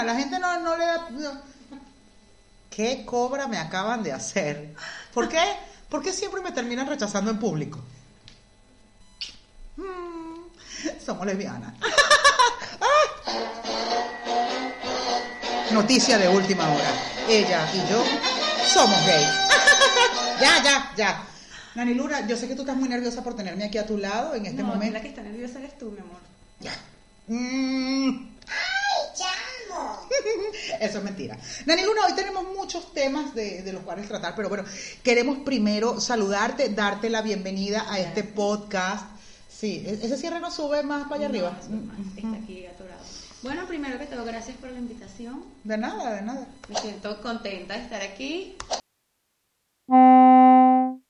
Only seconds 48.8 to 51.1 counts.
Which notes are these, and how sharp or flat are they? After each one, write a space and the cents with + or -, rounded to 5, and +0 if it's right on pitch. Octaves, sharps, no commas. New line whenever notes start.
C4 -30